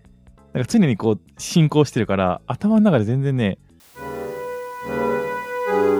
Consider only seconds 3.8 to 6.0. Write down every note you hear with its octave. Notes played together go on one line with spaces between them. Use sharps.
D#2 C#3 G3 B4
D#2 C#3 G3
G2 G3 G#4